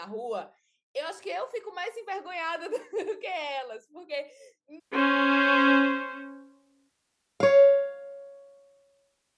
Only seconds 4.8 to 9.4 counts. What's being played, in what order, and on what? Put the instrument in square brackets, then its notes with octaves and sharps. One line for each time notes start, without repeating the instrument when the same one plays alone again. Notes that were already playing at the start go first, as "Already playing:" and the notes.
[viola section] C#4 C5
[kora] C#5 F5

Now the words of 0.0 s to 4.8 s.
rua, eu acho que eu fico mais envergonhada do que elas, porque